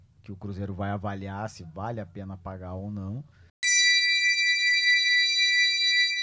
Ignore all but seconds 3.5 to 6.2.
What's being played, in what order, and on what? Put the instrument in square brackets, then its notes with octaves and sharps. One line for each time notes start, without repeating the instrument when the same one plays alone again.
[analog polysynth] B6 D7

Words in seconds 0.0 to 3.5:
que o Cruzeiro vai avaliar se vale a pena pagar ou não,